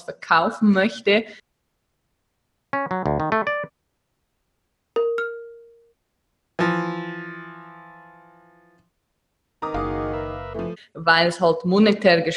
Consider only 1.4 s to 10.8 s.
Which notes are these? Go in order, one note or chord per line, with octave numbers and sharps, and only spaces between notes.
C#4
F#3
D2
D#3
A3
D5
A#4
F6
E3 F3
D#3 A#5 D6 D#6
F#1 D#4 F#4 G#4 F5 D6
A#4 B4 E5
E3 F3 A3